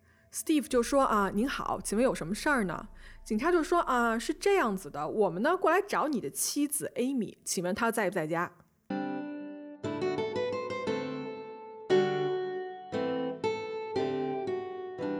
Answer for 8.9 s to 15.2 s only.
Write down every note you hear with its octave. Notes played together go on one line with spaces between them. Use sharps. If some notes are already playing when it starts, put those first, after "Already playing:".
Already playing: D3 G3 C4 D4
D3 A3 D4 E4
F#4
A4
B4
C5
C5
D3 A3 C4 A4
D3 G3 D4 F#4
E3 A3 C4
A4
D3 A3 C4 G4
F#4
E3 G3 D4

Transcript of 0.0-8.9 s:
Steve 就说啊，您好，请问有什么事儿呢？警察就说啊，是这样子的，我们呢过来找你的妻子 Amy，请问她在不在家